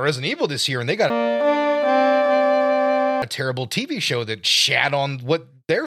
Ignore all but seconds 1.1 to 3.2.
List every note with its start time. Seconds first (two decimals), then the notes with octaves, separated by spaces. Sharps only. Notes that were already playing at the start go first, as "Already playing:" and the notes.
Already playing: A#3 D5
1.44 D4
1.86 C4
2.29 C4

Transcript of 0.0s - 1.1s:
Resident Evil this year, and they got